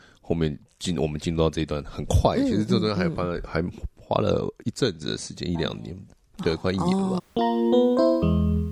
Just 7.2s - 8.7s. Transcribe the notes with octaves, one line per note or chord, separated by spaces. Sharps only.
A#3 F4 A#5
B3 B4
B3 E4 C5
E2 G#3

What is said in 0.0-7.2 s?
后面进，我们进入到这一段很快，嗯、其实这段还花了、嗯、还花了一阵子的时间，一两年，对，快一年了吧？